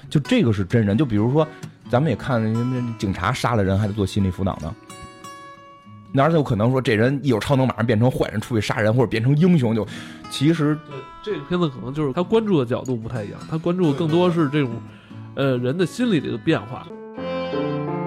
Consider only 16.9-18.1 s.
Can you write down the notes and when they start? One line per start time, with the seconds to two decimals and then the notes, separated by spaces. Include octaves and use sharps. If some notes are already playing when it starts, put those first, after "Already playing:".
Already playing: A3
17.17 F2 C4
17.53 D3
17.88 F3